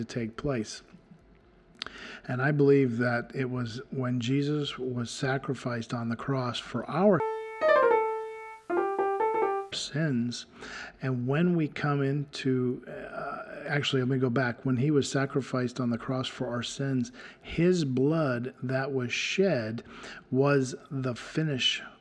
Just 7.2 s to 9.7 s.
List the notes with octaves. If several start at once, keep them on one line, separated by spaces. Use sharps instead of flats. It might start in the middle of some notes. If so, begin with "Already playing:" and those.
Already playing: A4
D#5
D5
C5
A#4
A4
F4
G4
G4
A4
A4
G4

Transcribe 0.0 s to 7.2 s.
to take place and I believe that it was when Jesus was sacrificed on the cross for our